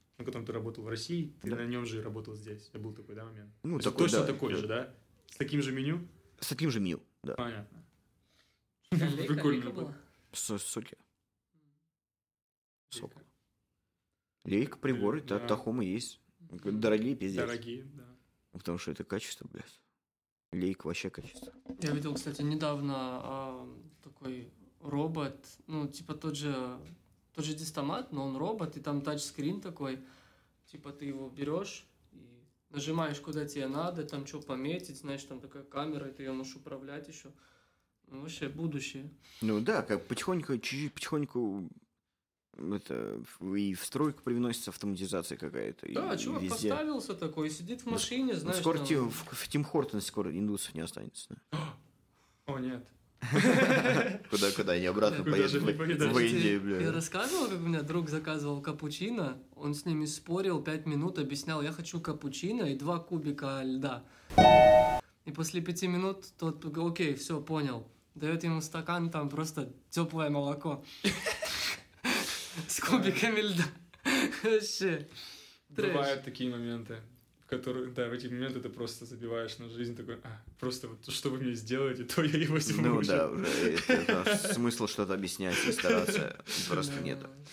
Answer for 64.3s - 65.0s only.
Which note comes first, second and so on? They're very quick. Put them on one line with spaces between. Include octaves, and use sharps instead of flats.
F#5 D#5 A5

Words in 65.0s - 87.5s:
И после пяти минут тот, окей, все, понял. Дает ему стакан, там просто теплое молоко. С кубиками льда. Вообще. Бывают такие моменты. в которые, да, в эти моменты ты просто забиваешь на жизнь, такой, а, просто вот что вы мне сделаете, то я и возьму. Ну уже». да, уже это- смысл что-то объяснять и стараться просто нет.